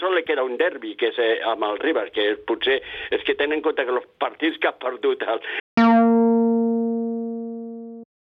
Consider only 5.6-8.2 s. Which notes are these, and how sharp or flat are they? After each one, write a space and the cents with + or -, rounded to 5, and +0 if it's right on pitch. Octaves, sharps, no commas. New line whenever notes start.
A#3 -20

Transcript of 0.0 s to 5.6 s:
sols li queda un derbi, que és eh, amb el Ribas, que potser és que tenen en compte que els partits que ha perdut el,